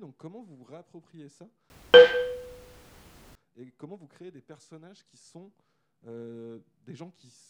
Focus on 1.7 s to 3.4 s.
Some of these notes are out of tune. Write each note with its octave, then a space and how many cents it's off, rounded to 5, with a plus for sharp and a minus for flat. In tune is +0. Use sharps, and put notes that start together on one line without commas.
B4 +10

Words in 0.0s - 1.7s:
Donc comment vous réappropriez ça?